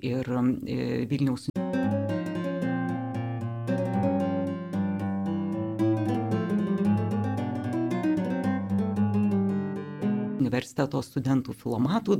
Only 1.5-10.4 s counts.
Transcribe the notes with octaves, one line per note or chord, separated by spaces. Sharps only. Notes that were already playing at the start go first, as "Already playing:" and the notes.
F#3 C4
C4
G#2
C#4
F3 D#4
D#4
F3
C#4
A#2 C4
A#2
A#2
A#2
F#3 C4
C#4
C4
G2
C#4
F3
F3
G2 D4
G2
E3
A2
A2 E4
D#4
A2 B3
A#3
F3 A3
G#3
F3
G3
G3
G#2 G#3
A3
G#2 A#3
C4
B2 D4
D4
B2
E4
F#3 F4
D#4
F#3 D4
B3
C4
G2 C4
G2
A3
G#2 G#3
G#3
G#2
G3
D3
D3
B2 G#3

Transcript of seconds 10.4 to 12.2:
universiteto studentų filomatų